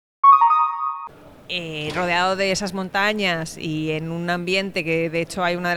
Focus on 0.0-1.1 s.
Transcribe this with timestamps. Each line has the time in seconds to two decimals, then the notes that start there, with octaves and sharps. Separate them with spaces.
0.24 C#6
0.32 D#6
0.41 A#5
0.50 D#6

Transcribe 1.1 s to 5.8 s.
eh, rodeado de esas montañas y en un ambiente que de hecho hay una de